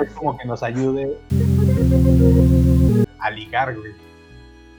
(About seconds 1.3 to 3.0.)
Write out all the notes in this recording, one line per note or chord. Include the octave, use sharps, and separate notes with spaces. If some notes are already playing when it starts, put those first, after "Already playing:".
Already playing: F2 C3 G3
A#4
G#4
C5
D2 C3 F3 C4 A#4
C5
C5
A#4
A#2 G3 A#3 G#4